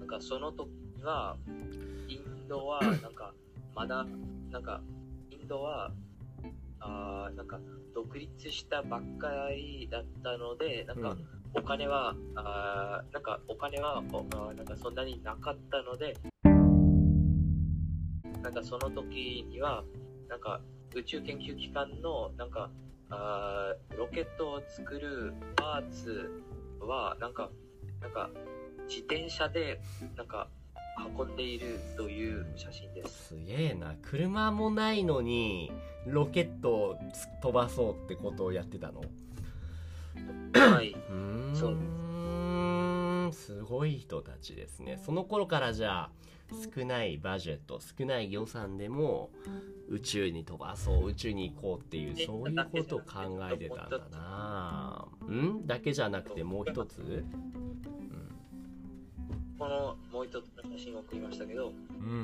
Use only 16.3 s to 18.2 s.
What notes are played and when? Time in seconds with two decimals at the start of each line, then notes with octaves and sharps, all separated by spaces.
16.45 F1 D#2 G3 D4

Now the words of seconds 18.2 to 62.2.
なんかその時には、なんか宇宙研究機関の、なんか、あーロケットを作るパーツは、なんか、なんか自転車で、なんか運んでいるという写真です。すげえな。車もないのに、ロケットをつ飛ばそうってことをやってたの？はい。そうすごい人たちですね。その頃からじゃあ、少ないバジェット、少ない予算でも、宇宙に飛ばそう、宇宙に行こうっていう、そういうことを考えてたんだな。んだけじゃなくてもう一つ？うん。このもう一つの写真を送りましたけど、うん。